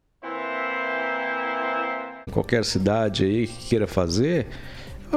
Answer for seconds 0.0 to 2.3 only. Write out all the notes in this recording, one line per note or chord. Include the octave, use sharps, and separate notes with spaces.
E3 A#3 C4 E4 C5 E5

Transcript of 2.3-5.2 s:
qualquer cidade aí que queira fazer, eu